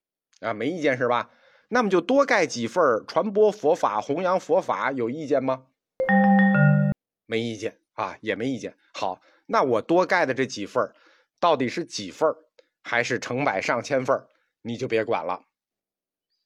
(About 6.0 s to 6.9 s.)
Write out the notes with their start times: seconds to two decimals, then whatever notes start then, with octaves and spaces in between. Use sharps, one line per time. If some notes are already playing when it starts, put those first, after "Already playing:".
Already playing: C5
6.09 G3
6.24 G3
6.39 G3
6.55 D3